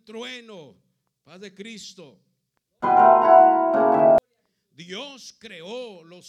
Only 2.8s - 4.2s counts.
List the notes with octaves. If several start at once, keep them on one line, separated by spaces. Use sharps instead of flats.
B2 G3 B4 C6
A3 A#4
E4 F#5 A#5
C#3 A3 A#3
D#3 E5